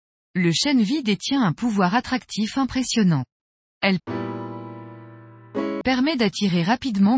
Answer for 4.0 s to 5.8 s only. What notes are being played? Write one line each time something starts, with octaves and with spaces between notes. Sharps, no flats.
A#2 G3 B3 E4 G4
G#3 C#4 E4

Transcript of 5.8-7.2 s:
permet d'attirer rapidement